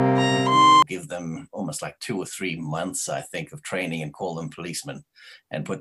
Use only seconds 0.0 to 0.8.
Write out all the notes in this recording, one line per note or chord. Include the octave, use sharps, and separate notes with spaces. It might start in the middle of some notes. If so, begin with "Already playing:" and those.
Already playing: C3 G3 A#3
A#5
D#3 C6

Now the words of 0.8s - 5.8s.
give them almost like two or three months, I think, of training and call them policemen and put